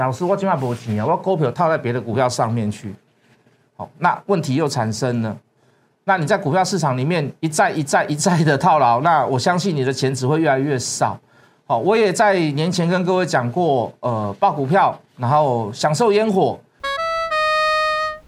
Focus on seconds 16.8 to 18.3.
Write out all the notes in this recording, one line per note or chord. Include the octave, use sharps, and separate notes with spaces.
C#5
E5
D#5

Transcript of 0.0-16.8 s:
老师，我今晚不急啊，我要股票套在别的股票上面去。好，那问题又产生了。那你在股票市场里面一再一再一再的套牢，那我相信你的钱只会越来越少。好，我也在年前跟各位讲过，呃，报股票，然后享受烟火，